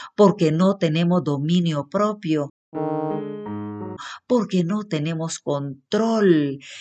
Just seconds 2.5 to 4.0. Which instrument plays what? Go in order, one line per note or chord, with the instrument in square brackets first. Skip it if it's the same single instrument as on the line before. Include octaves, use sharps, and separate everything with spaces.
[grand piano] D3 [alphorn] D#3
[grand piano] G#3
G#2
F#3